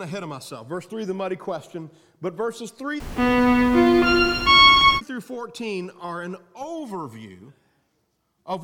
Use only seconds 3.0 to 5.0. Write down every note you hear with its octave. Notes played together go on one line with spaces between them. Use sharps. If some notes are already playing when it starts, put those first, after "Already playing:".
B3
F4
F6
C#6